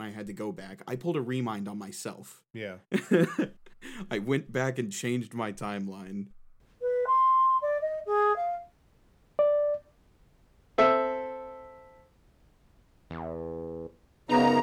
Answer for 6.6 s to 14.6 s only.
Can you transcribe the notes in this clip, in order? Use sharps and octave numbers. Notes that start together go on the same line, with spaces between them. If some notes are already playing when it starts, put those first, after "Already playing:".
B4
C6
D5
D#5
G#4
F5
D5
C4 A4 E5
E2
F#2 C#3 B3 D#4 A#5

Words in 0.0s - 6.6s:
I had to go back. I pulled a remind on myself. Yeah. I went back and changed my timeline,